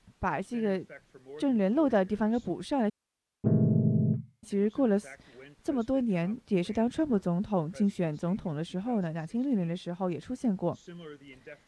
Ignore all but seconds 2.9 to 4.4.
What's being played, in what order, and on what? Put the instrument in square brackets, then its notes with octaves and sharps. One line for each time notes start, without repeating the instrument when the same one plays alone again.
[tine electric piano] A2 C3 D#3 E3 G#3 A3